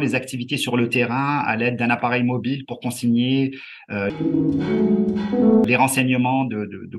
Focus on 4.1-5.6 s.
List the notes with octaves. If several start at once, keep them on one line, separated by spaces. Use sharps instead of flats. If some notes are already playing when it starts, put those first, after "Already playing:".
Already playing: D#3
E3
D#3
D#3
F#3
A3
G#3
B3
A3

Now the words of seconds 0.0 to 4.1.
les activités sur le terrain à l'aide d'un appareil mobile pour consigner euh,